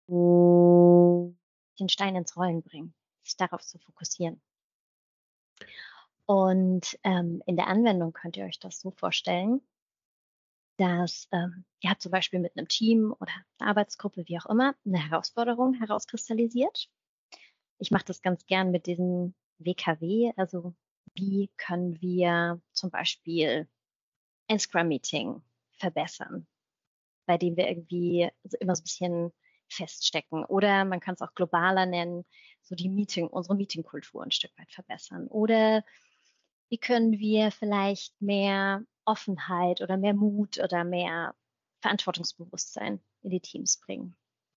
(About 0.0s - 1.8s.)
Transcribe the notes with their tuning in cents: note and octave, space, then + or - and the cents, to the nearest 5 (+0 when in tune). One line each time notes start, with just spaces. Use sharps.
F3 +0